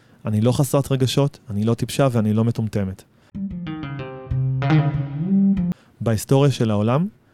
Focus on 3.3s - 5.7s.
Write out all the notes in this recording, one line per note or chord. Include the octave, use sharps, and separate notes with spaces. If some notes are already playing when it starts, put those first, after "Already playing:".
G3
F3
D#3
C#3
C3
C3
C#3
D#3
C#3
C#3
G3
F3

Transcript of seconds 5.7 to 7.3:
בהיסטוריה של העולם,